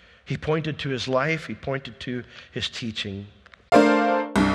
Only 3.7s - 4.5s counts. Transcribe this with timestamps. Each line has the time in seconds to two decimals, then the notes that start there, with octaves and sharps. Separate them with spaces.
3.72 A3 D4 A#4 C5 D5 F5
4.36 C2 G2